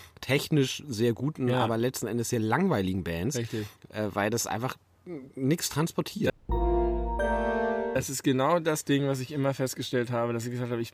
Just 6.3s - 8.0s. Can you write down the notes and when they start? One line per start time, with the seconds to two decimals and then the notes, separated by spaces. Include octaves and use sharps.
6.49 G#1 E3 A#3 F4 A#5
7.19 A3 A#3 G4 D5 A#5 G6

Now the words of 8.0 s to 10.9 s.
Das ist genau das Ding, was ich immer festgestellt habe, dass ich gesagt habe, ich